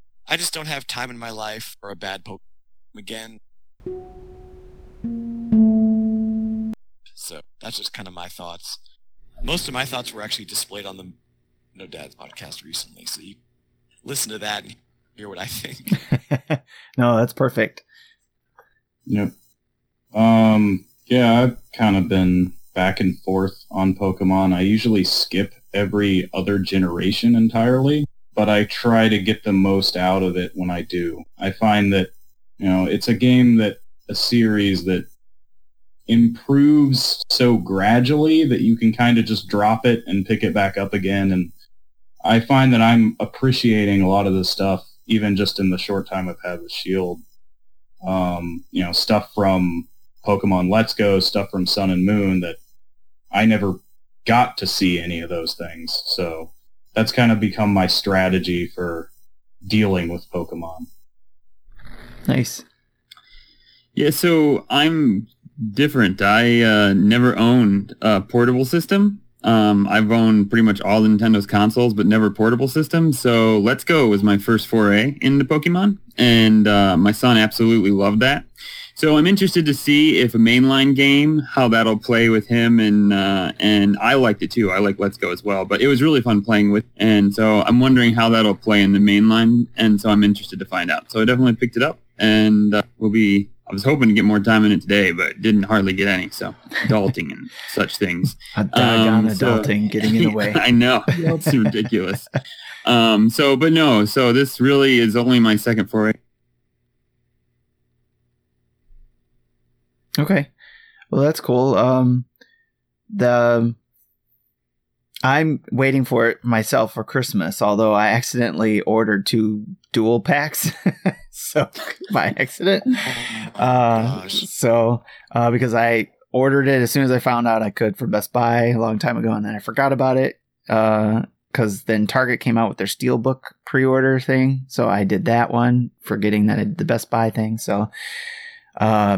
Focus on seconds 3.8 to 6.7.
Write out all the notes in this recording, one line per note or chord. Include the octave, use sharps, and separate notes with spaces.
F#4
A#3
A3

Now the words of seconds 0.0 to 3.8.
I just don't have time in my life for a bad Pokemon again.